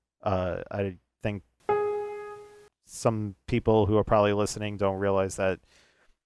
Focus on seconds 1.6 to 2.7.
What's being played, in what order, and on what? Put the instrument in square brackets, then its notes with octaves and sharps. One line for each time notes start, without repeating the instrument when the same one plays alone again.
[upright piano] G#4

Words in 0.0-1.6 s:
Uh, I think